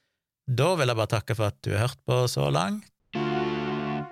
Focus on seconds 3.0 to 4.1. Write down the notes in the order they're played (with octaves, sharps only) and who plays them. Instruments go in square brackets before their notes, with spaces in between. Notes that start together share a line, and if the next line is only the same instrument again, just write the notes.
[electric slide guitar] D3 A3 [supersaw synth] F4 F#4